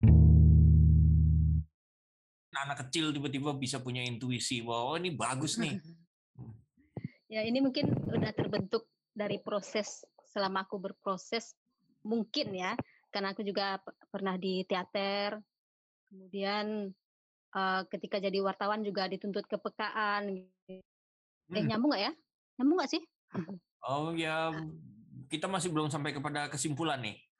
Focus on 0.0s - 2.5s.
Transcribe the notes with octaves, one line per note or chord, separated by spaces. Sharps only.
D#2 A2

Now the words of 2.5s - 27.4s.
anak kecil tiba-tiba bisa punya intuisi bahwa oh, ini bagus nih. Ya ini mungkin udah terbentuk dari proses selama aku berproses mungkin ya karena aku juga pernah di teater kemudian eh, ketika jadi wartawan juga dituntut kepekaan eh Hmm. nyambung nggak ya nyambung nggak sih Oh ya kita masih belum sampai kepada kesimpulan nih.